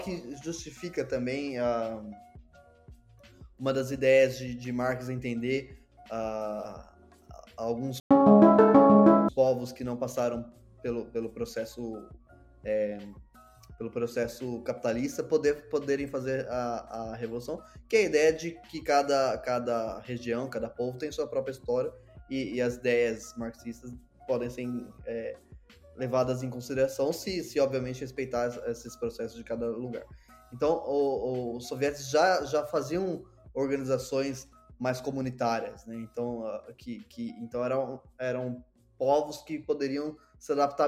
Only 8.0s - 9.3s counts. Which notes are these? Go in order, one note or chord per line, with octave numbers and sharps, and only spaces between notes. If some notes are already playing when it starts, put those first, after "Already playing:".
C#4
G#3
E4
A4
C#4
G#3
E4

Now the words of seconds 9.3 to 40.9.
povos que não passaram pelo, pelo processo é, pelo processo capitalista poder, poderem fazer a, a revolução, que é a ideia de que cada, cada região, cada povo tem sua própria história e, e as ideias marxistas podem ser é, levadas em consideração se, se obviamente respeitar esses processos de cada lugar. Então, o, o, os soviéticos já, já faziam organizações mais comunitárias, né? Então, que, que, então eram, eram povos que poderiam se adaptar